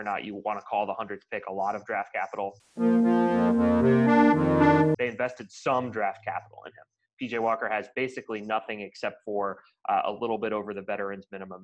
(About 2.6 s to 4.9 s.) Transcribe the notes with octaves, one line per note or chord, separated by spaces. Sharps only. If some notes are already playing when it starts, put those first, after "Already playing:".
F3 A#3
F3
F2 A#3
F2
C3
D4
F2 D#3
D4